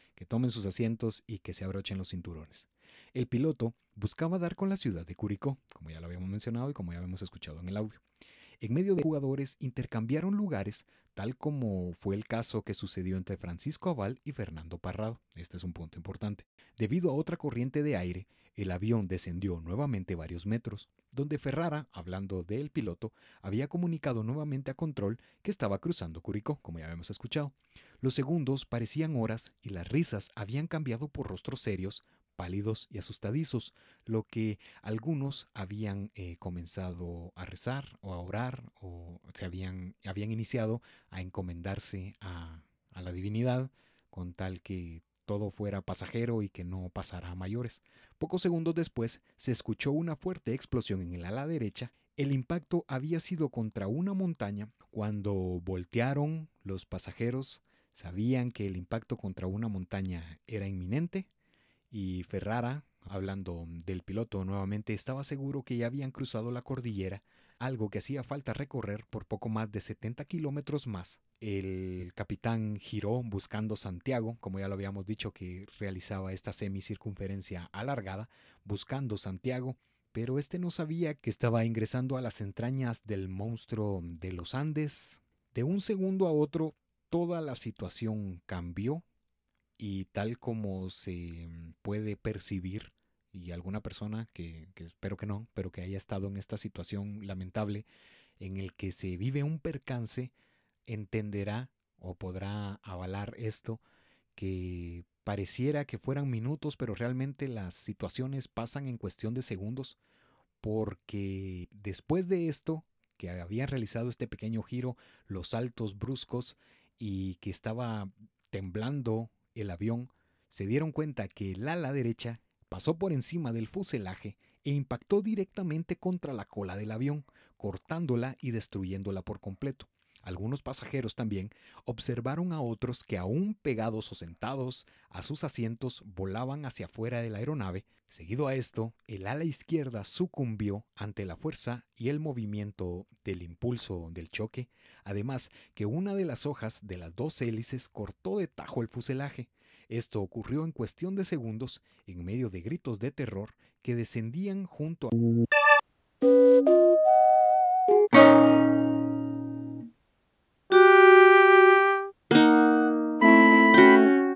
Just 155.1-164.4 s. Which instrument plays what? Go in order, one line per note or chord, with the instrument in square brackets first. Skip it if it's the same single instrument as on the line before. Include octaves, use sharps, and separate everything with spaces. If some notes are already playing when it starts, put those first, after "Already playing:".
[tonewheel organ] A#2
D5 A5
[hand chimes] C#4 [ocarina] B4
[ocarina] F4 [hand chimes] D#5
[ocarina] F#5
[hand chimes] F#4 G#4
[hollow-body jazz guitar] A#2 C#4 D#4
[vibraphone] F#4 [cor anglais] G4
[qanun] A#3 D#4 [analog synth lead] F#5
[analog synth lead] A3 [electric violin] C4 E4 [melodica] B5
[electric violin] C#4 [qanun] F#4 G5